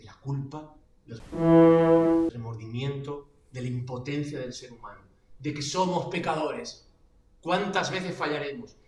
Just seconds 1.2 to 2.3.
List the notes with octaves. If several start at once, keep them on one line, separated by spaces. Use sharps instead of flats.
E3